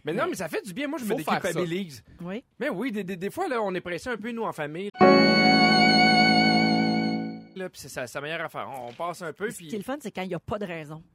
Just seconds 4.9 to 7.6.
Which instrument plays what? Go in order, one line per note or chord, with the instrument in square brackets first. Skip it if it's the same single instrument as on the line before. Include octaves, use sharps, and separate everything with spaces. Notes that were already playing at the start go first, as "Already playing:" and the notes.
[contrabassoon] A1 [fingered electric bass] G3 G#3 [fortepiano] C#4 F#4 [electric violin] F#5 C#7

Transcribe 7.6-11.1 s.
là, puis c'est sa, sa meilleure affaire. On, on passe un peu, Ce qui est puis... le fun, c'est quand il n'y a pas de raison.